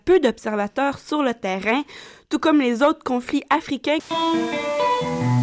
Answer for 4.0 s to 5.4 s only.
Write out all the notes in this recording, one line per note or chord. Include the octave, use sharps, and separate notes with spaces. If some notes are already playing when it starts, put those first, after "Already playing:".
E4
A#3
D4
B4
E2
B2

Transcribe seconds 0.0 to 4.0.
peu d'observateurs sur le terrain. Tout comme les autres conflits africains